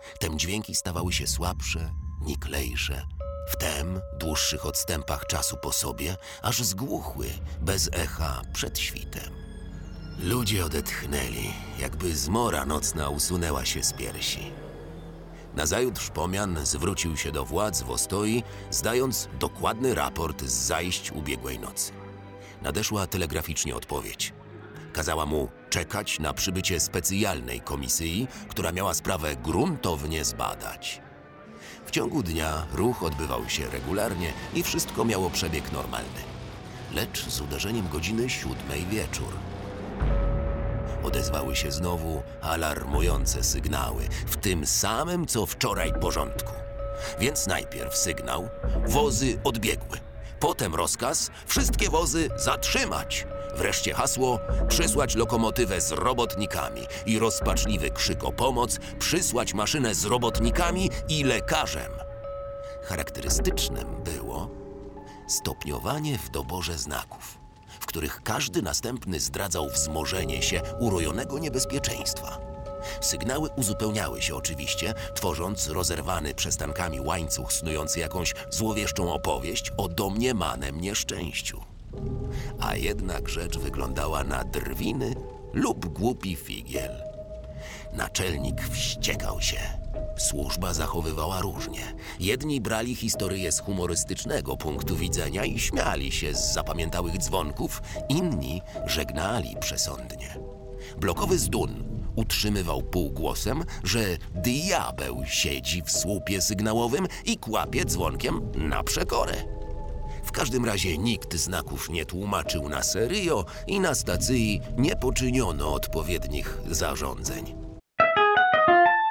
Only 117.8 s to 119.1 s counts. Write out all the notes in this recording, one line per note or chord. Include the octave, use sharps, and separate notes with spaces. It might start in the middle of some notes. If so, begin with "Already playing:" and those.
E5
G#4
F#5
D#5
F4
A5